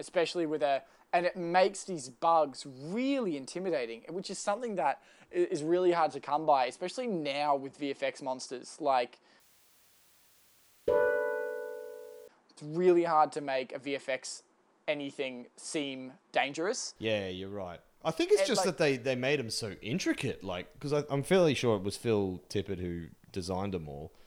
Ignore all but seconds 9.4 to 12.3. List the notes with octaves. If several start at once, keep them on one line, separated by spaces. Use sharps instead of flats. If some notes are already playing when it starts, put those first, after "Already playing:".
A4 B4 C#5 D5